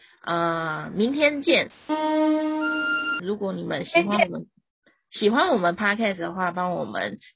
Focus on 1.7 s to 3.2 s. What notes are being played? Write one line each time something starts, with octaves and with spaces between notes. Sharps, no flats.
D#4
F6